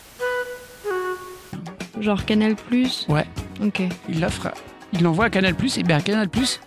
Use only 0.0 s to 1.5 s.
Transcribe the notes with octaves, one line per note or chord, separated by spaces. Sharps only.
B4
G#4
F#4